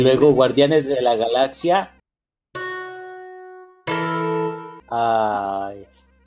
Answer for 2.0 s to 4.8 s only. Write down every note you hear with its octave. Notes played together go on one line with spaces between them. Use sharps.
F#4
E3 A4 A#4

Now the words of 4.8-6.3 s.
ay,